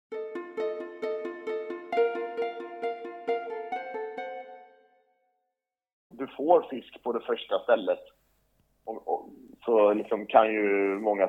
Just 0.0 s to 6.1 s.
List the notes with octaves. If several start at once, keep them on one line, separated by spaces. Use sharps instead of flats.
A4 D#5
F4
A4 D#5
F4
A4 D#5
F4
A4 D#5
F4
A#4 F5
F4
A#4 F5
F4
A#4 F5
F4
A#4 F5
A4
C5 F#5
A4
C5 F#5